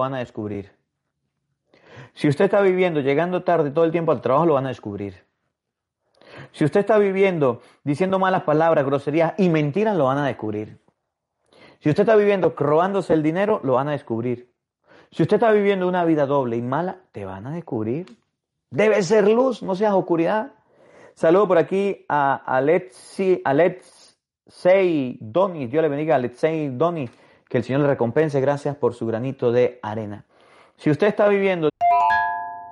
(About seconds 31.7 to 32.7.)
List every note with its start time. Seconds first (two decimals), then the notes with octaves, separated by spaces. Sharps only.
31.81 F5
31.91 B5
32.00 A5
32.10 G#6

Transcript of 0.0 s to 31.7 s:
van a descubrir. Si usted está viviendo llegando tarde todo el tiempo al trabajo, lo van a descubrir. Si usted está viviendo diciendo malas palabras, groserías y mentiras, lo van a descubrir. Si usted está viviendo robándose el dinero, lo van a descubrir. Si usted está viviendo una vida doble y mala, te van a descubrir. Debe ser luz, no seas oscuridad. Saludo por aquí a Alexei, Alexei Doni. Dios le bendiga a Alexei Doni. Que el Señor le recompense. Gracias por su granito de arena. Si usted está viviendo